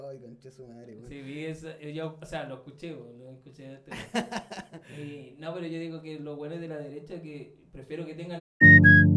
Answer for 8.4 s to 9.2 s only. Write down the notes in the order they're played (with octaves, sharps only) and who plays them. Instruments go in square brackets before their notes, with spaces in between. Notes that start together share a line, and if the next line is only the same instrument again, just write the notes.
[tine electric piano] G2 D3 F3 A3 D4 [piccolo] A#6
[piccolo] G#6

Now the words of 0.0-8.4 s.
Ay, concha su madre, weón. Sí, vi eso, yo, o sea, lo escuché, bo, lo escuché. Este, y, no, pero yo digo que los buenos de la derecha, que prefiero que tengan